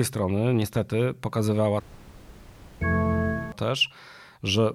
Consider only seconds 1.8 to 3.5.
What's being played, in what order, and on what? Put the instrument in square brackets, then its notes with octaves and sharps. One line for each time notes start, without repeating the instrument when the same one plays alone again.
[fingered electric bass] F2 [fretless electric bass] C3 E3 [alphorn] A3 [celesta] C#6 G#6 C#7